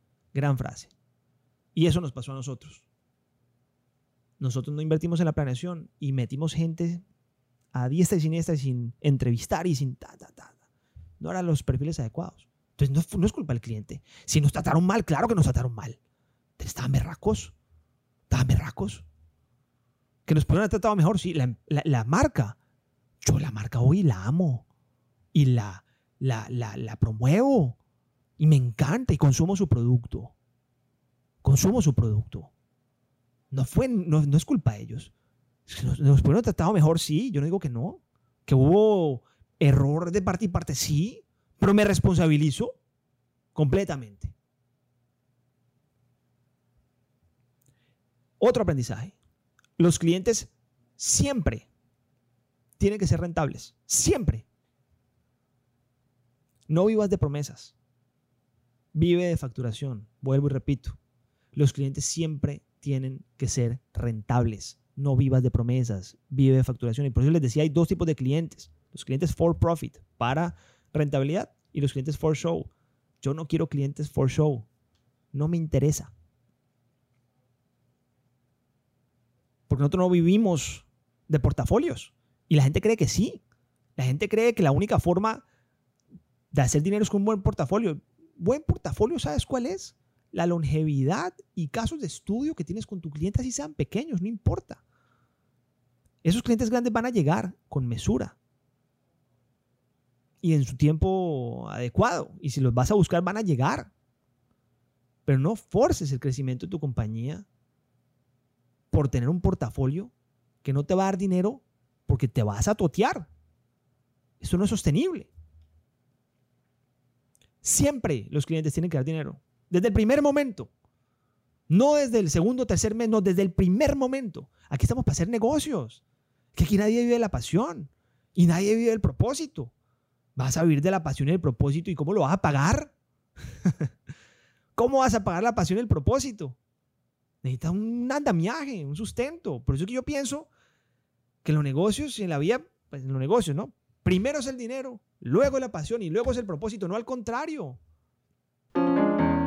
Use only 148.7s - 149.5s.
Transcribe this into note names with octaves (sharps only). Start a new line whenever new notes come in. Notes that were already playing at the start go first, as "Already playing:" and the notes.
F3 C#4
C#4
G#3 D4
E2 C#4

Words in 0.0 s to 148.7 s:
gran frase. Y eso nos pasó a nosotros. Nosotros no invertimos en la planeación y metimos gente a diestra y siniestra sin entrevistar y sin ta, ta, ta. No eran los perfiles adecuados. Entonces no, es culpa del cliente. Si nos trataron mal, claro que nos trataron mal. Estaban berracos. Estaban berracos. Que nos pudieron haber tratado mejor, sí. La, marca. Yo la marca hoy la amo. Y la, la, la, promuevo. Y me encanta y consumo su producto. Consumo su producto. No, fue, no, es culpa de ellos. Nos, nos pudieron tratado mejor, sí. Yo no digo que no. Que hubo error de parte y parte, sí. Pero me responsabilizo completamente. Otro aprendizaje. Los clientes siempre tienen que ser rentables. Siempre. No vivas de promesas. Vive de facturación. Vuelvo y repito. Los clientes siempre tienen que ser rentables. No vivas de promesas. Vive de facturación. Y por eso les decía, hay dos tipos de clientes. Los clientes for profit, para rentabilidad y los clientes for show. Yo no quiero clientes for show. No me interesa. Porque nosotros no vivimos de portafolios. Y la gente cree que sí. La gente cree que la única forma de hacer dinero es con un buen portafolio. Buen portafolio, ¿sabes cuál es? La longevidad y casos de estudio que tienes con tu cliente, así sean pequeños, no importa. Esos clientes grandes van a llegar con mesura y en su tiempo adecuado. Y si los vas a buscar, van a llegar. Pero no forces el crecimiento de tu compañía por tener un portafolio que no te va a dar dinero porque te vas a totear. Eso no es sostenible. Siempre los clientes tienen que dar dinero. Desde el primer momento. No desde el segundo o tercer mes, no, desde el primer momento. Aquí estamos para hacer negocios. Que aquí nadie vive de la pasión y nadie vive del propósito. Vas a vivir de la pasión y el propósito. ¿Y cómo lo vas a pagar? ¿Cómo vas a pagar la pasión y el propósito? Necesitas un andamiaje, un sustento. Por eso es que yo pienso que en los negocios y en la vida, pues en los negocios, ¿no? Primero es el dinero, luego la pasión y luego es el propósito, no al contrario.